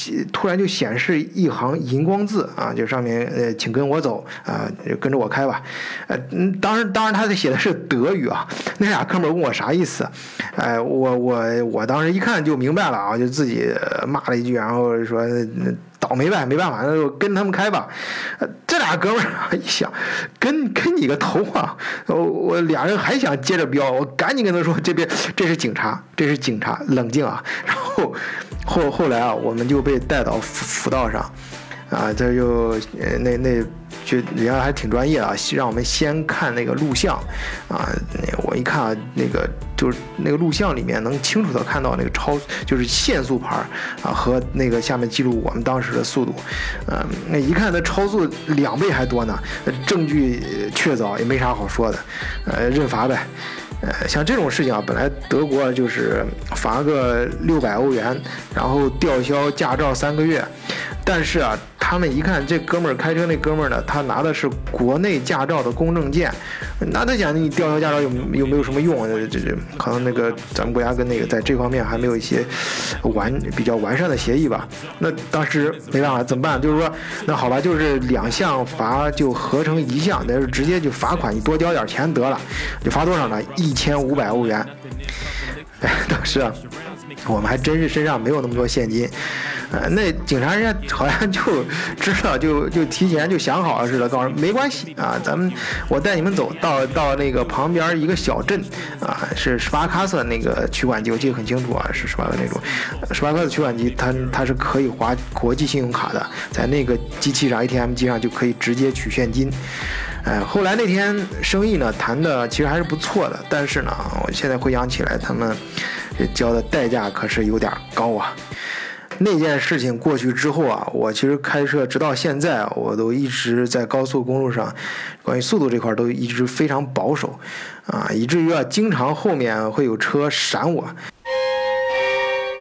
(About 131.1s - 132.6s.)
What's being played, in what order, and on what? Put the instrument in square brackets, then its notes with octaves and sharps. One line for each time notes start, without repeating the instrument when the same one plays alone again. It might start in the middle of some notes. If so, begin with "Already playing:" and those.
[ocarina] C5 [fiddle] G#5 C6 [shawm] A#5
[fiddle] G4 C#5